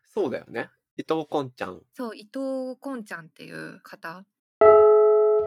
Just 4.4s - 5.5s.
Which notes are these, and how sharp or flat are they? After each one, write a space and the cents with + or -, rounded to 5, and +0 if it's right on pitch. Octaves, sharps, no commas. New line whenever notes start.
G#4 +40 E5 +0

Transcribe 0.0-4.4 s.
そうだよね。伊藤こんちゃん。そう伊藤こんちゃんっていう方